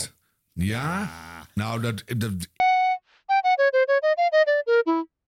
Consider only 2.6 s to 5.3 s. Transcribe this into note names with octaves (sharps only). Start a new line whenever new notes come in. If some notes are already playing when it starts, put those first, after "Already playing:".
Already playing: F#5
G5
F#5
C#5
C5
C#5
D#5
F5
D#5
D5
A#4
E4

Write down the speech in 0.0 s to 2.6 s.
zo. Ja? Nou, dat, dat